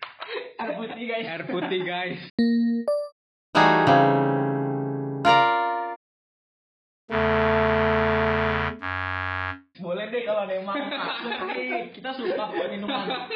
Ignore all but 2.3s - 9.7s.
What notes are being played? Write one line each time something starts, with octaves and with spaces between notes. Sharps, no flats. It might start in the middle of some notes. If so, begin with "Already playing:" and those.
A#3
D5
E3 G3 A3 D#4 F#4 G#4
C#3 G3 C4
F4 A#4 D5 A#5
E2 C#3 A3
F#2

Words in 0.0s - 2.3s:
Air putih guys. Air putih guys.